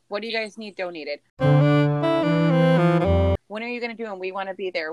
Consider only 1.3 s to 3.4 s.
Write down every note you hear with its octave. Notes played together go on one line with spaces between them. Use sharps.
D3 C4
D4
E4
E3 D4
C4
F3
F3
F2 G3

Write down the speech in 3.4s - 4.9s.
When are you going to do? And we want to be there.